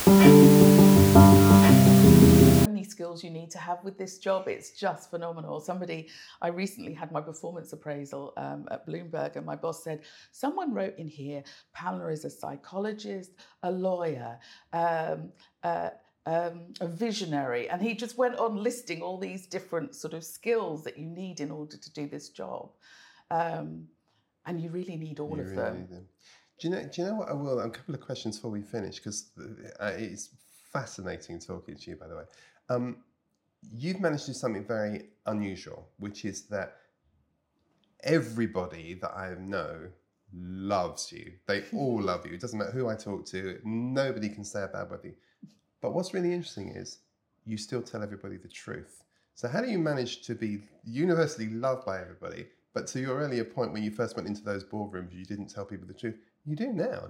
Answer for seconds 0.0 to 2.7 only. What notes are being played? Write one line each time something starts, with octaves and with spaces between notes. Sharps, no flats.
G3
D3
D3
G3
G3
G2
G2
G3
G3
C3
G3
E2
E2
C3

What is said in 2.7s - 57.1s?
many skills you need to have with this job. It's just phenomenal. Somebody, I recently had my performance appraisal um, at Bloomberg, and my boss said, Someone wrote in here, Pamela is a psychologist, a lawyer, um, uh, um, a visionary. And he just went on listing all these different sort of skills that you need in order to do this job. And you really need all You of really them. them. Do you know? Do you know what I will? A couple of questions before we finish, because uh, it's fascinating talking to you. By the way, um, you've managed to do something very unusual, which is that everybody that I know loves you. They all love you. It doesn't matter who I talk to. Nobody can say a bad word. about you. But what's really interesting is you still tell everybody the truth. So how do you manage to be universally loved by everybody, but to your earlier point when you first went into those boardrooms, you didn't tell people the truth? You do now,